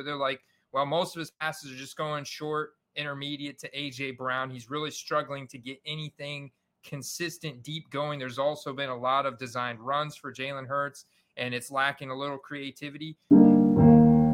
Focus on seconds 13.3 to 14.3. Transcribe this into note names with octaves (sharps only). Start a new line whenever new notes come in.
D3 G3 A#3 D#4
D#2 D#3 A#3